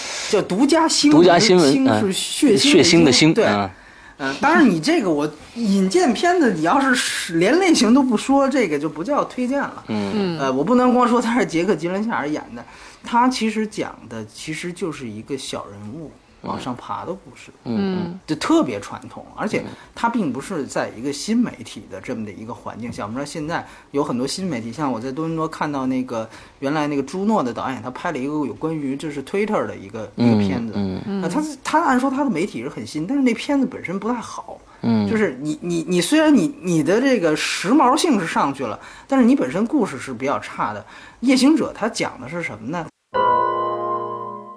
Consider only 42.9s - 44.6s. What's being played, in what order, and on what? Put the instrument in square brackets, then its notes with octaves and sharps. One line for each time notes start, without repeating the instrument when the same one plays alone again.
[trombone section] A#2 G#3 [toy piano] G#4 B4 C5 [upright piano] B5 [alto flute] C6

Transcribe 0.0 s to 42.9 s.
叫独家新闻，独家新闻是血血腥的腥，对。嗯，当然你这个我引荐片子，你要是连类型都不说，这个就不叫推荐了。嗯嗯。呃，我不能光说他是杰克·吉伦夏尔演的。他其实讲的其实就是一个小人物往上爬的故事，嗯，就特别传统，而且他并不是在一个新媒体的这么的一个环境下。我们知道现在有很多新媒体，像我在多伦多看到那个 原来那个朱诺的导演，他拍了一个有关于就是 Twitter 的一个一个片子，嗯，他他按说他的媒体是很新，但是那片子本身不太好，嗯，就是你你你虽然你你的这个时髦性是上去了，但是你本身故事是比较差的。夜行者他讲的是什么呢？